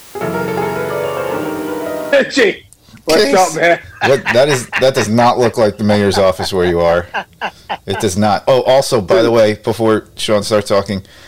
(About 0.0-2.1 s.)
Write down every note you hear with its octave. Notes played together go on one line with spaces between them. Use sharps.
G#4
F#2 C#3 E3 A4
A#4
A4
G#4
A4
B4
D5
C#5
C5
A4
G2 D#3 A#4
A#4
A#4
B4
A#4
E5
D#5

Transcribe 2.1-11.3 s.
JJ, what's Case. up, man? What, that is that does not look like the mayor's office where you are. It does not. Oh, also, by the way, before Sean starts talking,